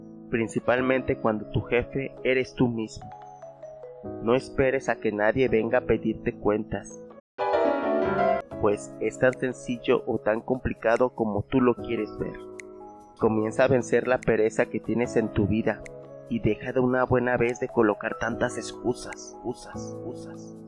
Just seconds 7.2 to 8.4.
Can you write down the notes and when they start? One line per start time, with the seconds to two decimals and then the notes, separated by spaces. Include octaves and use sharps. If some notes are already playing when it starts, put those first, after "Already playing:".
7.38 G4 B4 D5 G#5
7.53 E4 A#4 D5
7.65 C#4
7.82 A3 D4 F#4
8.02 C#2 G3
8.18 C5 E5 F5